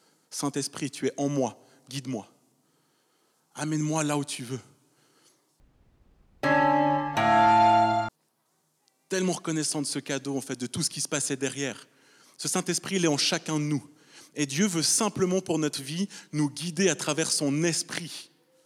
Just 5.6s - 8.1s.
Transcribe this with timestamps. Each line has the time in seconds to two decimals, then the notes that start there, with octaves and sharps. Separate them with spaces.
6.43 D3 C#4
7.17 A2 F5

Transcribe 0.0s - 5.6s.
Saint-Esprit, tu es en moi. Guide-moi. Amène-moi là où tu veux.